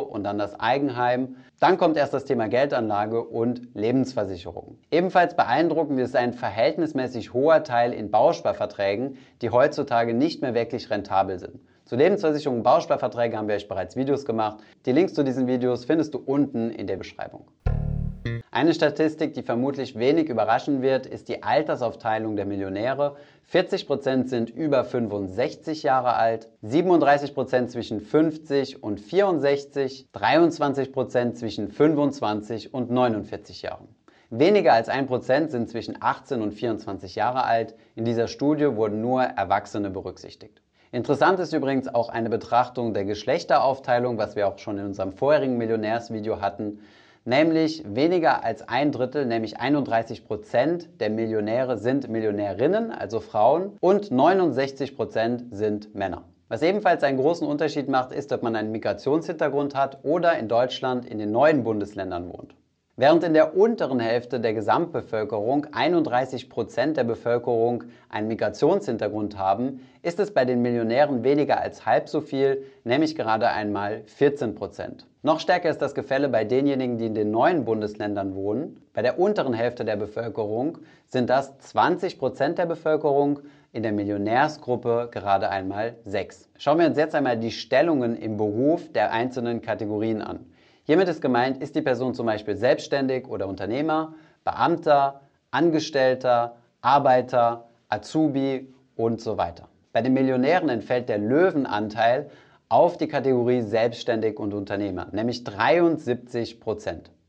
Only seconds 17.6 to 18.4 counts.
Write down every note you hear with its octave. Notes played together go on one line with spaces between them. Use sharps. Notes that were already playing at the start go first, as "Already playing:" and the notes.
D1
A#2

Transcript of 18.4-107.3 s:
Eine Statistik, die vermutlich wenig überraschen wird, ist die Altersaufteilung der Millionäre. 40% sind über 65 Jahre alt, 37% zwischen 50 und 64, 23% zwischen 25 und 49 Jahren. Weniger als 1% sind zwischen 18 und 24 Jahre alt. In dieser Studie wurden nur Erwachsene berücksichtigt. Interessant ist übrigens auch eine Betrachtung der Geschlechteraufteilung, was wir auch schon in unserem vorherigen Millionärsvideo hatten. Nämlich weniger als ein Drittel, nämlich 31 Prozent der Millionäre sind Millionärinnen, also Frauen, und 69 Prozent sind Männer. Was ebenfalls einen großen Unterschied macht, ist, ob man einen Migrationshintergrund hat oder in Deutschland in den neuen Bundesländern wohnt. Während in der unteren Hälfte der Gesamtbevölkerung 31 Prozent der Bevölkerung einen Migrationshintergrund haben, ist es bei den Millionären weniger als halb so viel, nämlich gerade einmal 14 Prozent. Noch stärker ist das Gefälle bei denjenigen, die in den neuen Bundesländern wohnen. Bei der unteren Hälfte der Bevölkerung sind das 20 Prozent der Bevölkerung, in der Millionärsgruppe gerade einmal 6. Schauen wir uns jetzt einmal die Stellungen im Beruf der einzelnen Kategorien an. Hiermit ist gemeint, ist die Person zum Beispiel selbstständig oder Unternehmer, Beamter, Angestellter, Arbeiter, Azubi und so weiter. Bei den Millionären entfällt der Löwenanteil auf die Kategorie Selbstständig und Unternehmer, nämlich 73 Prozent.